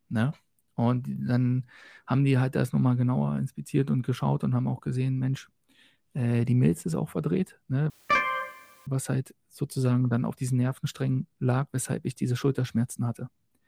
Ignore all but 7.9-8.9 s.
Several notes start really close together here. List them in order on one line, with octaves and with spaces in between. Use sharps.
D5 C5 C6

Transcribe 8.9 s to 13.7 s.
was halt sozusagen dann auf diesen Nervensträngen lag, weshalb ich diese Schulterschmerzen hatte.